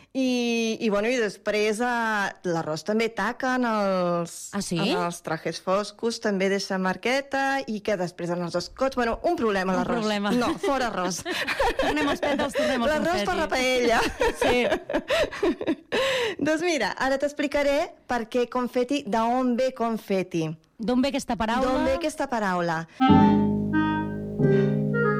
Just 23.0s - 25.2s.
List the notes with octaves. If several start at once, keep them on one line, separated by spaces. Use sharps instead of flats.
C4
G#1 G#2 D#3 G#3 D4
D#4
D3 G#3 C4 G4
A#4
G#4